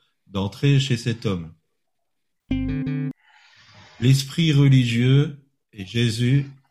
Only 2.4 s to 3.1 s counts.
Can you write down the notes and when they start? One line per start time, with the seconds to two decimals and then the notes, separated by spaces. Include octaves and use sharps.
2.51 G1 C4
2.68 D3
2.86 D3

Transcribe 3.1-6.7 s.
L'esprit religieux et Jésus